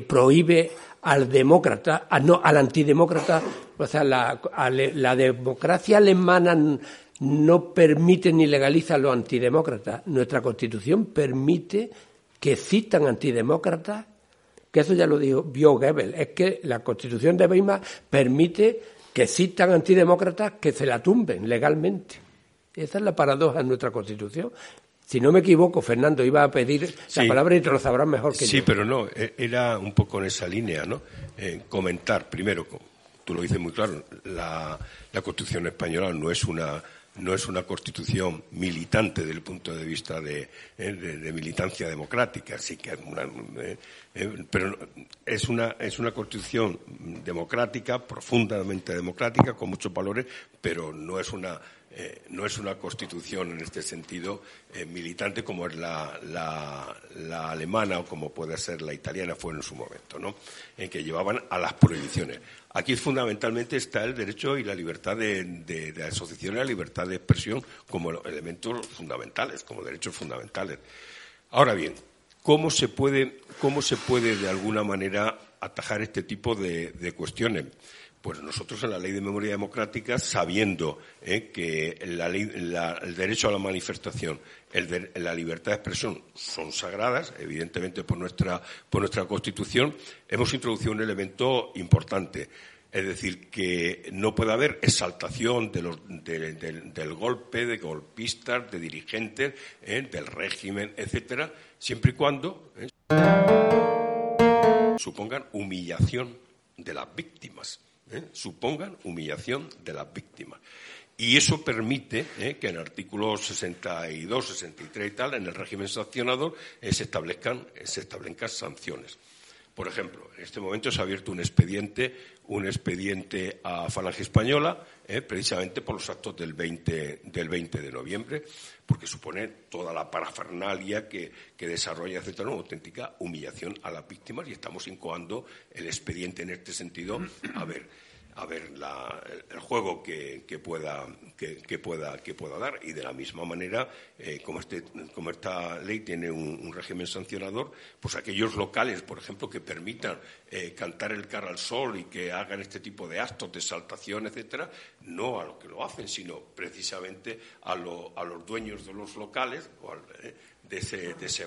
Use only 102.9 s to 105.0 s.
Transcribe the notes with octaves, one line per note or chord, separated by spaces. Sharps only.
D#3
F3
G3
A3
A#3
A#3
A3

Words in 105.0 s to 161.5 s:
supongan humillación de las víctimas. ¿eh? supongan humillación de las víctimas. Y eso permite ¿eh? que en el artículo 62, 63 y tal, en el régimen sancionador, eh, se, establezcan, se establezcan sanciones. Por ejemplo, en este momento se ha abierto un expediente, un expediente a Falange Española, precisamente por los actos del 20, del 20 de noviembre, porque supone toda la parafernalia que, desarrolla, etcétera, una auténtica humillación a las víctimas y estamos incoando el expediente en este sentido a ver a ver el juego que, pueda, que, pueda, que pueda dar. Y de la misma manera, eh, como, este, como esta ley tiene un, régimen sancionador, pues aquellos locales, por ejemplo, que permitan eh, cantar el cara al sol y que hagan este tipo de actos de exaltación, etcétera, no a lo que lo hacen, sino precisamente a, a los dueños de los locales, eh, de ese, de ese